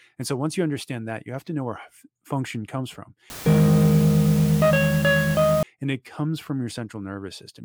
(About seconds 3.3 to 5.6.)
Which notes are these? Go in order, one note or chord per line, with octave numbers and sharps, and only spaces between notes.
E2 D#3 G#3 A#4
D#5
C#5
C#5
D#5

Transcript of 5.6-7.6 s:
And it comes from your central nervous system.